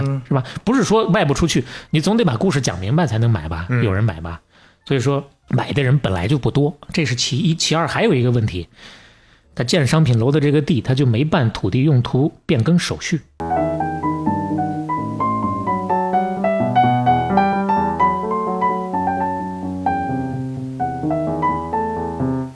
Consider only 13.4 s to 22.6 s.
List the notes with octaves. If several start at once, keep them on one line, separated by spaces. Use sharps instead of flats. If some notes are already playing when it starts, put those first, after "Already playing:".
Already playing: E2
F#5
D#3 E5
E2 G5
D#3 B5
G2 A5
D#3
F#5
D#3
B5
A1
A1 C6
G2 C6
F#3 B5
F#3 A5
G3 F#5
G3
E5
B2
F#5
B2
E2 F#5
G3
G5
G3
A5
E2
F#3 B5
A3
C6
F#3
B5
F#3
F#2 A5
G5
F#3 A5
F#2
F#2
E2 G5
C3
C3
C3
E2 F#5
D#3
E5
E2
B5
E2
A3 A5
E2
C3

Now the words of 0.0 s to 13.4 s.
嗯是吧？不是说卖不出去，你总得把故事讲明白才能买吧？嗯有人买吧？所以说买的人本来就不多，这是其一。其二还有一个问题，他建商品楼的这个地，他就没办土地用途变更手续，